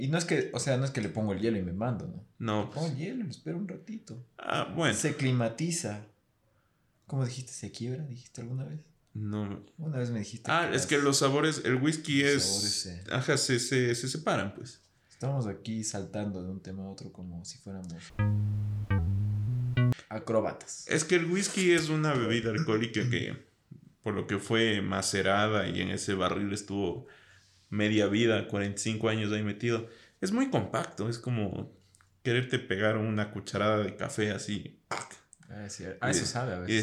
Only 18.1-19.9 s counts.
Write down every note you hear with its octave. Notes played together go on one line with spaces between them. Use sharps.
G#2
G2
E2
G2
G#2
B2
B2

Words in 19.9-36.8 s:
acróbatas. Es que el whisky es una bebida alcohólica que, por lo que fue macerada y en ese barril estuvo media vida, 45 años ahí metido, es muy compacto. Es como quererte pegar una cucharada de café así ¡pac! Ah, sí, ah, eso sabe a y veces.